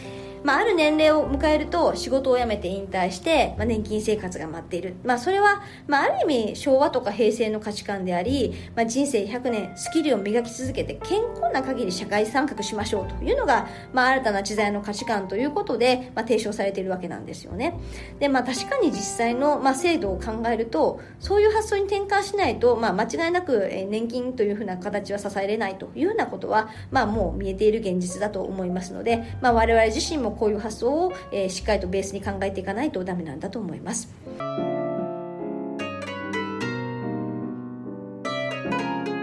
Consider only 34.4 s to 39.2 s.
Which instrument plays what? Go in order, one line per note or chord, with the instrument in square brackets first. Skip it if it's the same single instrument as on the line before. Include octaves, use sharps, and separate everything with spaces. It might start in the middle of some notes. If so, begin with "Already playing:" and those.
Already playing: [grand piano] C#3 [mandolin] D5 E5
[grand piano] F3 A#3 D4 F4
F3
G#3 C#4 E4 G#4
[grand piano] G2 [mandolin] C#5 D#5
[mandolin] D5
B4 C#5
[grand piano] D#3 G3
[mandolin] A4 B4
[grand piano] B2 [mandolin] A#4 C5
[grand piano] G3 A#3 D#4
B2
G3 B3 D4
[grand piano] C3 [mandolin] D5 E5
[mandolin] C#5 D#5
[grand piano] F3 G#3 C#4 F4
[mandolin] B4
G#4 A#4
G#4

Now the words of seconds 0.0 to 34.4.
まあ、ある年齢を迎えると仕事を辞めて引退して、まあ、年金生活が待っている。まあ、それは、まあ、ある意味昭和とか平成の価値観であり、まあ、人生100年スキルを磨き続けて健康な限り社会参画しましょうというのが、まあ、新たな時代の価値観ということで、まあ、提唱されているわけなんですよね。で、まあ、確かに実際の、まあ、制度を考えると、そういう発想に転換しないと、まあ、間違いなく、年金というふうな形は支えれないというようなことは、まあ、もう見えている現実だと思いますので、まあ、我々自身もこういう発想をえー、しっかりとベースに考えていかないとダメなんだと思います。